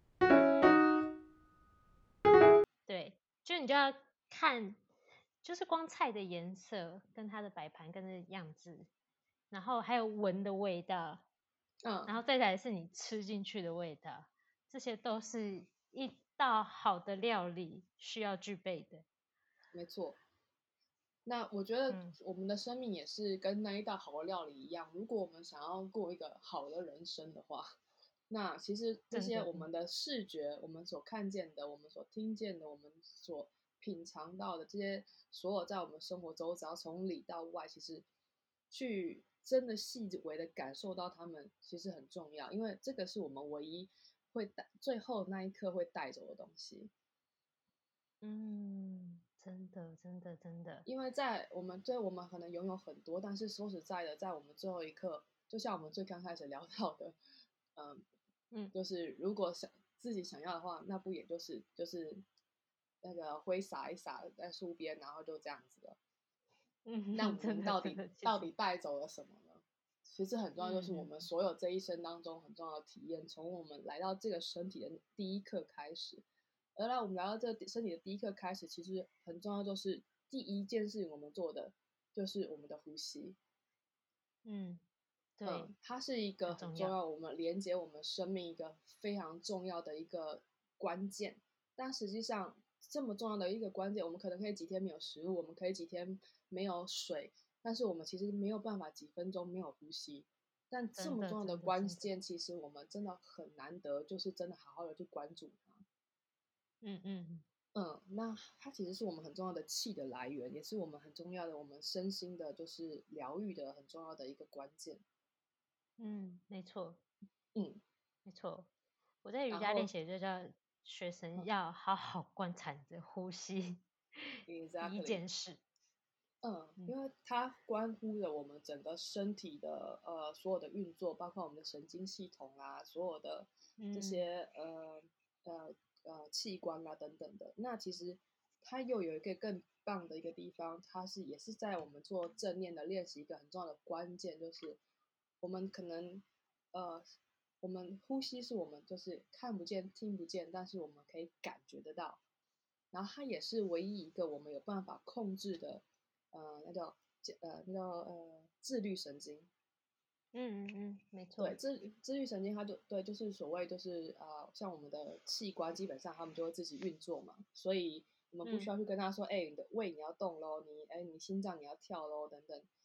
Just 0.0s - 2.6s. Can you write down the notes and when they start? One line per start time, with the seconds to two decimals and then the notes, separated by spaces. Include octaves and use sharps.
0.21 F#4
0.30 C#4 E4
0.62 D#4 F#4
2.25 G#4
2.34 F#4
2.41 E4 G#4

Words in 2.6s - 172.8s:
对，就你就要看，就是光菜的颜色跟它的摆盘跟那样子，然后还有闻的味道，嗯，然后再来是你吃进去的味道，这些都是一道好的料理需要具备的。没错。那我觉得嗯我们的生命也是跟那一道好的料理一样，如果我们想要过一个好的人生的话，那其实这些我们。的视觉、我们所看见的、我们所听见的、我们所品尝到的这些所有在我们生活中，只要，从里到外，其实去真的细微的感受到它们，其实很重要，因为这个是我们唯一会带最后那一刻会带走的东西。嗯，真的，真的，真的，因为在我们对我们可能拥有很多，但是说实在的，在我们最后一刻，就像我们最刚开始聊到的，嗯嗯就是如果想自己想要的话，那不也就是就是那个挥洒一洒在树边，然后就这样子 的。嗯，那我们到底到底带走了什么呢？其实很重要，就是我嗯们所有这一生当中很重要的体验，从我们来到这个身体的第一刻开始。而来我们来到这个身体的第一刻开始，其实很重要，就是第一件事情我们做的就是我们的呼吸。嗯，对，嗯，它是一个很重要我们连接我们生命一个非常重要的一个关键。但实际上，这么重要的一个关键，我们可能可以几天没有食物，我们可以几天没有水，但是我们其实没有办法几分钟没有呼吸。但这么重要的关键，其实我们真的很难得，就是真的好好的去关注它。嗯嗯嗯，那它其实是我们很重要的气的来源，也是我们很重要的我们身心的，就是疗愈的很重要的一个关键。嗯，没错，嗯，没错。我在瑜伽练习就叫学生嗯要好好观察你的呼吸，第一件事。嗯，嗯因为它关乎了我们整个身体的呃所有的运作，包括我们的神经系统啊，所有的这嗯些、呃呃呃器官啊等等的。那其实它又有一个更棒的一个地方，它是也是在我们做正念的练习一个很重要的关键，就是我们可能呃我们呼吸是我们就是看不见、听不见，但是我们可以感觉得到。然后它也是唯一一个我们有办法控制的，呃，那叫呃那叫呃自律神经。嗯嗯嗯，没错。对，自自律神经它就对，就是所谓就是呃，像我们的器官基本上他们就会自己运作嘛，所以我们不需要去跟他说，哎、你的胃你要动喽，你哎你心脏你要跳喽等等。